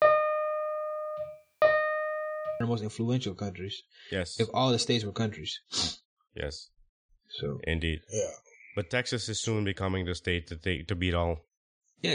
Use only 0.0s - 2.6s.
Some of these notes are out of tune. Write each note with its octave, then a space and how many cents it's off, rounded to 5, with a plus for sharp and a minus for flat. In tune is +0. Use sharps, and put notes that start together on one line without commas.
D#5 -30
D#5 -20